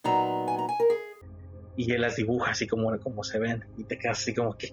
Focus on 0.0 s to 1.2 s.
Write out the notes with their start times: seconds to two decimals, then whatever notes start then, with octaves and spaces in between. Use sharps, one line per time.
0.04 A#2 F#3 B3 D#4 A#5
0.48 G#5
0.59 A#5
0.69 G#5
0.80 A#4
0.90 G#4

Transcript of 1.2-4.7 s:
Y él las dibuja así como, como se ven, y te quedas así como que